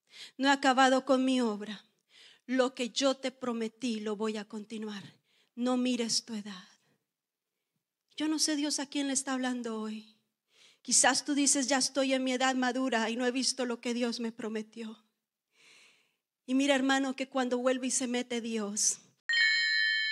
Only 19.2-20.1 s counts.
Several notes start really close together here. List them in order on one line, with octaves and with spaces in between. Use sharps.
A#6 G7 C#7 A6